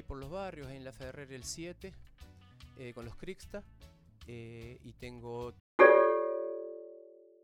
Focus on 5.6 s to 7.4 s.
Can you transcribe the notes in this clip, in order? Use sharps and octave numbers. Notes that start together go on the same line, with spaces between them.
F4 G4 A4 C#5 D5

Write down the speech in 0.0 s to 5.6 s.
por los barrios, en la Ferrer el 7, eh, con los Crixta. eh, y tengo